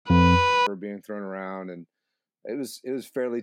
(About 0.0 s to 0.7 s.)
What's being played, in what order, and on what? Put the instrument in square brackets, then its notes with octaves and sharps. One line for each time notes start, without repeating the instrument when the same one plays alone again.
[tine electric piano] F2 [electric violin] B4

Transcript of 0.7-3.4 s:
were being thrown around, and it was it was fairly